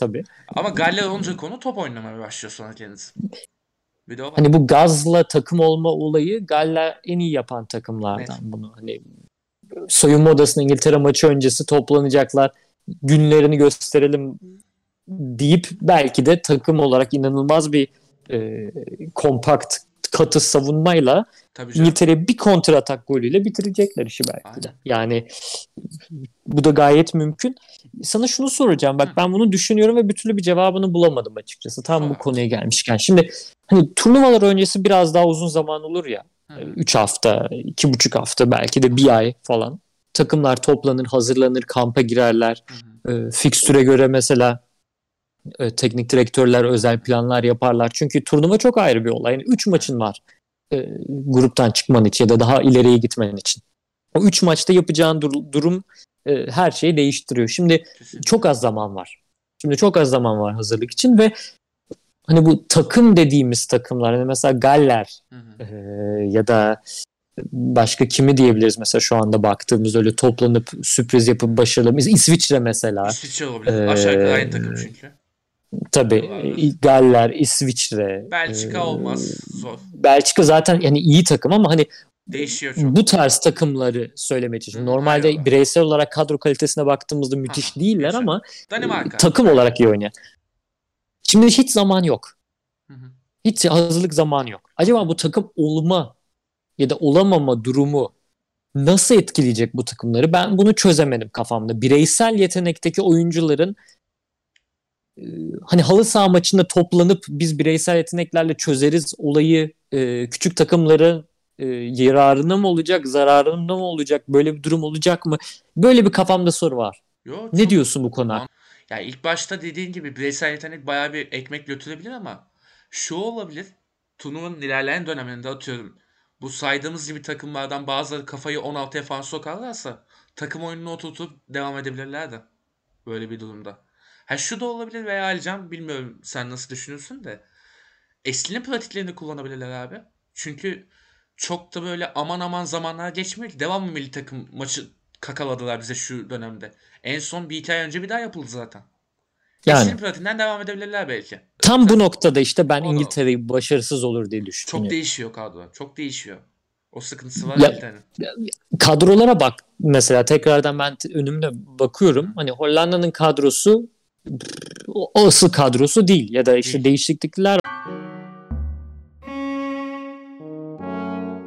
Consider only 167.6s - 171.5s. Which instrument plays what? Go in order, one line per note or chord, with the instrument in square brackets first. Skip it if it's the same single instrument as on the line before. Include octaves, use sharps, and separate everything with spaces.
[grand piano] A5 C#6 D6 F#6 G6 B6
D#3 F#3
[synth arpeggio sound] D2
[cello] C#4
[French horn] D#3
[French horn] F#2 [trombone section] F#3 A3 [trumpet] C#4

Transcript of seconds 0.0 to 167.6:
tabi. Ama Galler olunca konu top oynamaya başlıyor sonra kendisi. Bir de o var. Hani bu gazla takım olma olayı Galler en iyi yapan takımlardan Evet. bunu. Hani soyunma odasında İngiltere maçı öncesi toplanacaklar. Günlerini gösterelim deyip belki de takım olarak inanılmaz bir e, kompakt katı savunmayla. İngiltere bir kontratak golüyle bitirecekler işi belki de. Aynen. Yani bu da gayet mümkün. Sana şunu soracağım. Bak Hı. ben bunu düşünüyorum ve bir türlü bir cevabını bulamadım açıkçası. Tam bu Sor. konuya gelmişken. Şimdi hani turnuvalar öncesi biraz daha uzun zaman olur ya. Hı. 3 hafta, 2,5 hafta belki de bir ay falan. Takımlar toplanır, hazırlanır, kampa girerler. Hı hı. E, fikstüre göre mesela e, teknik direktörler özel planlar yaparlar. Çünkü turnuva çok ayrı bir olay. Yani 3 maçın var e, gruptan çıkman için ya da daha ileriye gitmen için. O 3 maçta yapacağın dur- durum e, her şeyi değiştiriyor. Şimdi çok az zaman var. Şimdi çok az zaman var hazırlık için ve hani bu takım dediğimiz takımlar hani mesela Galler Hı hı. ee, ya da başka kimi diyebiliriz mesela şu anda baktığımız öyle toplanıp sürpriz yapıp başarılı. İsviçre mesela. İsviçre olabilir. Ee, Aşağı yukarı aynı takım çünkü. Tabii Olabilir. Galler, İsviçre. Belçika ee, olmaz. Zor. Belçika zaten yani iyi takım ama hani Değişiyor çok. bu tarz takımları söylemeye çalışıyorum. Normalde aynen. bireysel olarak kadro kalitesine baktığımızda müthiş Ha, değiller yaşa. ama Danimarka. takım olarak iyi oynayan. Şimdi hiç zaman yok. Hı hı. Hiç hazırlık zamanı yok. Acaba bu takım olma ya da olamama durumu nasıl etkileyecek bu takımları? Ben bunu çözemedim kafamda. Bireysel yetenekteki oyuncuların e, hani halı saha maçında toplanıp biz bireysel yeteneklerle çözeriz olayı e, küçük takımların e, yararına mı olacak, zararına mı olacak? Böyle bir durum olacak mı? Böyle bir kafamda soru var. Yo, Ne diyorsun bu konu? hakkında? Ya ilk başta dediğin gibi bireysel yetenek bayağı bir ekmek götürebilir ama şu olabilir. Turnuvanın ilerleyen döneminde atıyorum. Bu saydığımız gibi takımlardan bazıları kafayı 16'ya falan sokarlarsa takım oyununu oturtup devam edebilirler de. Böyle bir durumda. Ha şu da olabilir veya Alican bilmiyorum sen nasıl düşünüyorsun de. Esline pratiklerini kullanabilirler abi. Çünkü çok da böyle aman aman zamanlar geçmiyor ki. Devamlı milli takım maçı kakaladılar bize şu dönemde. En son bir iki ay önce bir daha yapıldı zaten. Yani Esline pratiğinden devam edebilirler belki. tam bu noktada işte ben İngiltere'yi başarısız olur diye Çok düşünüyorum. değişiyor kadro. Çok değişiyor. O sıkıntısı var Ya- İngiltere'nin. kadrolara bak mesela tekrardan ben önümde bakıyorum. Hani Hollanda'nın kadrosu o asıl kadrosu değil ya da işte değişiklikler